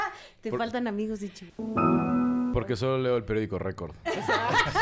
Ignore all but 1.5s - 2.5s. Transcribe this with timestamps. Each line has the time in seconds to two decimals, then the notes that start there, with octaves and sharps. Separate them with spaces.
1.59 A3
1.76 E1 E3 F#3 D#6 E6 D#7
1.98 B3